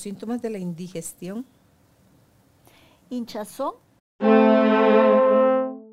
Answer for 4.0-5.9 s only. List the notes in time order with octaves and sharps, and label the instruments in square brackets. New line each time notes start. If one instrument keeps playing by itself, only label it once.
[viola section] A3 [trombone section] C4